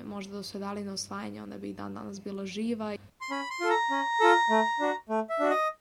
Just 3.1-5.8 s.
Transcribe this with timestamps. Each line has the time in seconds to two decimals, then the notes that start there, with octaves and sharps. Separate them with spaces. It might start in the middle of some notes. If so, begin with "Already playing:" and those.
3.21 C6
3.30 C#4 B5
3.50 C6
3.60 F4 A4
3.70 A#5
3.90 C#4
4.20 F4 A4
4.50 A3
4.80 D4 F#4
5.09 A3
5.30 E5
5.39 D4 F#4
5.50 D#5